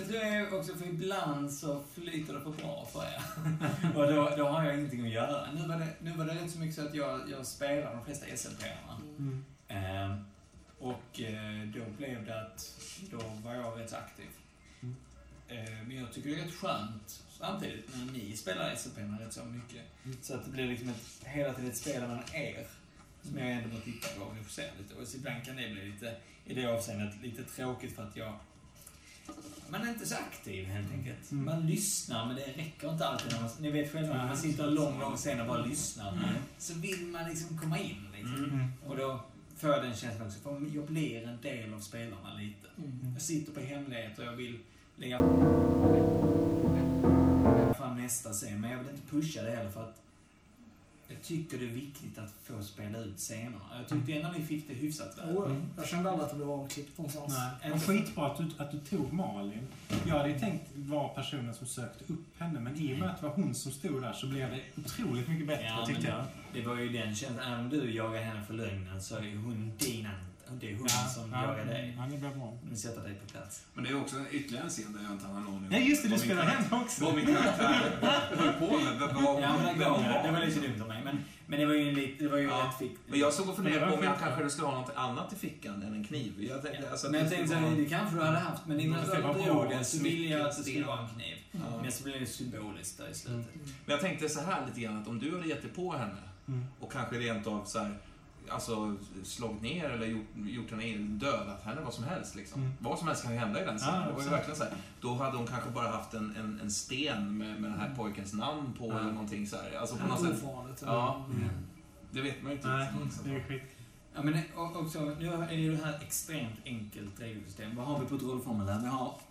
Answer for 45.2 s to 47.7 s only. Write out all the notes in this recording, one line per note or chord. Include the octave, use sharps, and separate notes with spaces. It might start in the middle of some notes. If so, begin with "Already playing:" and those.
Already playing: G1 F2 E3 A#3
G1 F2 E3 A#3
A1 G2 E3 A#3
A1 G2 E3 A#3
F1 F2 E3
F1 F2 E3
C2 A#2 A3 C4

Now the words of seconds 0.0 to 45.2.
tror jag också, för ibland så flyter det för bra för er. och då, då har jag ingenting att göra. Nu var det, nu var det rätt så mycket så att jag, jag spelar de flesta SLP-arna. Mm. Ehm, och eh, då blev det att då var jag rätt aktiv. Mm. Ehm, men jag tycker det är rätt skönt samtidigt när ni spelar SLP rätt så mycket. Så att det blir liksom ett, hela tiden ett spel mellan er. Som jag ändå må titta på ni får se lite. Och ibland kan det bli lite, i det avseendet, lite tråkigt för att jag man är inte så aktiv helt enkelt. Mm. Man lyssnar, men det räcker inte alltid. När man, ni vet själva, när man sitter lång, lång scen och bara lyssnar. Så vill man liksom komma in liksom. Mm. Och då får jag den känslan också, för jag blir en del av spelarna lite. Mm. Jag sitter på hemlighet och jag vill lägga